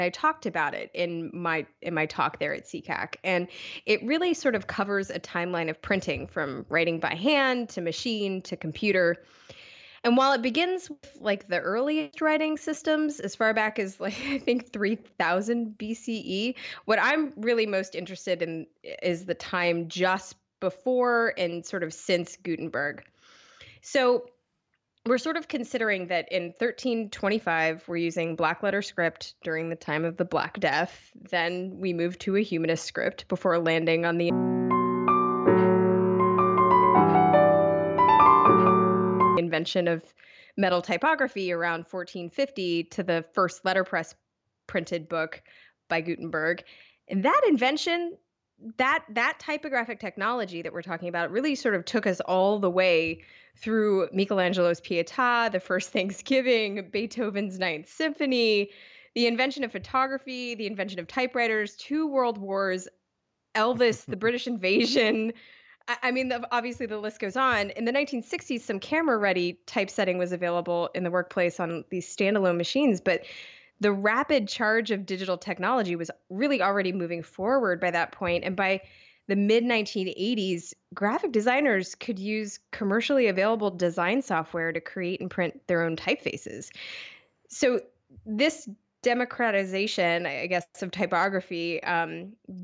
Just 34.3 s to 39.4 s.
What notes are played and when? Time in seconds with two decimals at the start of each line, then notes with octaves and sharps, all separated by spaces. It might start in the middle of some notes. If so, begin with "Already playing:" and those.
Already playing: B2 F#3
34.71 C6
35.08 D6
35.46 A2 F#3
36.20 C6
36.38 D6
36.58 C6
36.71 B5
36.83 C6
36.95 G2 E3 G3 F#5
37.15 F#5
37.33 D5
37.98 B5
38.08 A5
38.20 D6
38.26 C6
38.45 A2 F#3 D6
38.66 D6
39.20 C6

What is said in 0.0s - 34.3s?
I talked about it in my in my talk there at SECAC, and it really sort of covers a timeline of printing from writing by hand to machine to computer. And while it begins with like the earliest writing systems, as far back as like I think 3000 BCE, what I'm really most interested in is the time just before and sort of since Gutenberg. So we're sort of considering that in 1325 we're using black letter script during the time of the black death then we move to a humanist script before landing on the